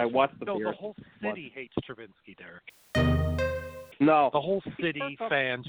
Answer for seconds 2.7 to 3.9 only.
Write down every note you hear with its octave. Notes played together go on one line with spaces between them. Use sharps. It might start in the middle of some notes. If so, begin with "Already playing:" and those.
E2 C3 D#3 D#5
C5